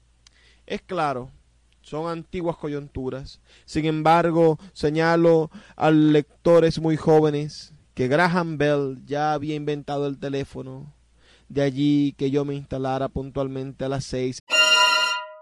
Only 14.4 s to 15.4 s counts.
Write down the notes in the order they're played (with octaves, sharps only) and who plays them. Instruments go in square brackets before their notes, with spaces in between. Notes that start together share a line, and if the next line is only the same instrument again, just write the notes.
[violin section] D#5 B5 F6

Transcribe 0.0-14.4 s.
Es claro son antiguas coyunturas. Sin embargo, señalo a lectores muy jóvenes que Graham Bell ya había inventado el teléfono. De allí que yo me instalara puntualmente a las seis